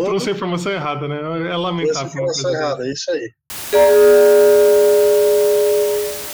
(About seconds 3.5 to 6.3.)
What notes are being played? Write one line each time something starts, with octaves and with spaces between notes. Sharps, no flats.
G#4 D5 A#5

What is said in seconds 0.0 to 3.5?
E trouxe a informação errada, né? É lamentável. informação errada, é isso aí.